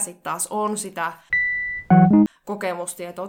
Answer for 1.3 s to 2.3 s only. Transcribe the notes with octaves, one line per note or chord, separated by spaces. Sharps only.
B6
E3 F#3 F#5
G#3 D#4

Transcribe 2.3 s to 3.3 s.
kokemustietoa.